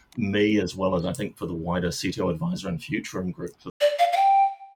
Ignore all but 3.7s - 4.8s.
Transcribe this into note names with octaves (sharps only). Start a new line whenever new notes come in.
D5
F5
F5
G5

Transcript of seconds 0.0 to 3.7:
me as well as I think for the wider CTO advisor and Futurum group for